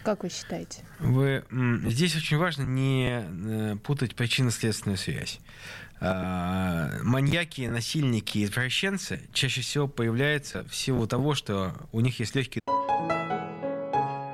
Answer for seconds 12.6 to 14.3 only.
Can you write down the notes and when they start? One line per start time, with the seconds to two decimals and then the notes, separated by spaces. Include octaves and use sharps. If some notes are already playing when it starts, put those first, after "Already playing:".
12.67 C#4 B5
12.89 G#5
12.99 E3
13.10 E5
13.30 G#3 F#5
13.63 C#4
13.93 C#3 G#5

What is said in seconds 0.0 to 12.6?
Как вы считаете? Вы, здесь очень важно не э, путать причинно-следственную связь. А, маньяки, насильники, извращенцы чаще всего появляются в силу того, что у них есть легкий